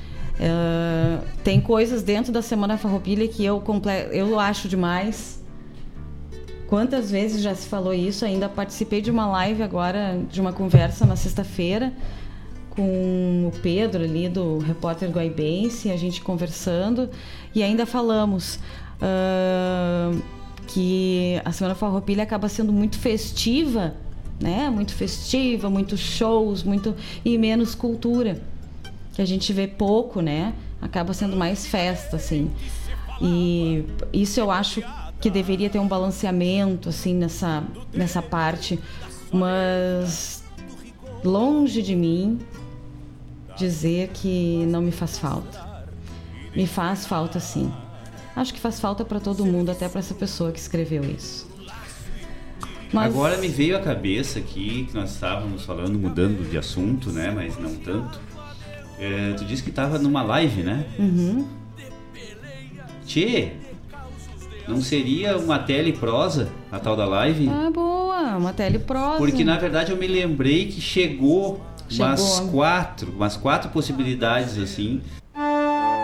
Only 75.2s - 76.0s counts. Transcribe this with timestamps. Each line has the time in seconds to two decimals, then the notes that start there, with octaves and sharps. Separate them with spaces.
75.36 D4 A5
75.74 A2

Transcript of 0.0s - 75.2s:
Uh, tem coisas dentro da Semana Farroupilha que eu, eu acho demais. Quantas vezes já se falou isso? Ainda participei de uma live agora, de uma conversa na sexta-feira com o Pedro ali do Repórter Guaibense, a gente conversando e ainda falamos uh, que a Semana Farroupilha acaba sendo muito festiva, né? Muito festiva, muitos shows, muito e menos cultura que a gente vê pouco, né? Acaba sendo mais festa, assim. E isso eu acho que deveria ter um balanceamento, assim, nessa, nessa parte. Mas longe de mim dizer que não me faz falta. Me faz falta, sim. Acho que faz falta para todo mundo, até para essa pessoa que escreveu isso. Mas... Agora me veio à cabeça aqui que nós estávamos falando, mudando de assunto, né? Mas não tanto. É, tu disse que tava numa live, né? Uhum. Tchê, não seria uma teleprosa a tal da live? Ah, boa, uma teleprosa. Porque na verdade eu me lembrei que chegou, chegou. umas quatro, umas quatro possibilidades assim.